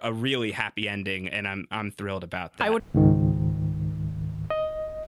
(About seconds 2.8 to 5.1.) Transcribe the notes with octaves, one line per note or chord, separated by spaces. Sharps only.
C#2 G#2 D#3
D#5